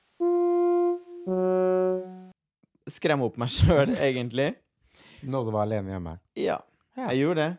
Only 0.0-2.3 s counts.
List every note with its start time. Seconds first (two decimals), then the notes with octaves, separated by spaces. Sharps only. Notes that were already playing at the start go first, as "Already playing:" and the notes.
0.22 F4
1.28 F#3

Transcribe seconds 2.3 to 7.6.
skremme opp meg sjøl, egentlig. Når du var alene hjemme. Ja, jeg gjorde det.